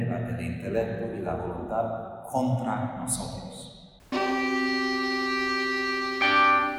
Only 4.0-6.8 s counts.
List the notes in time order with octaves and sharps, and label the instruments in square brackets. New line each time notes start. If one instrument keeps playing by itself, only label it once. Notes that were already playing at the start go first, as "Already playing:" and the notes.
[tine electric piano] C4 F#4 [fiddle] G4
[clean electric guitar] D4 G5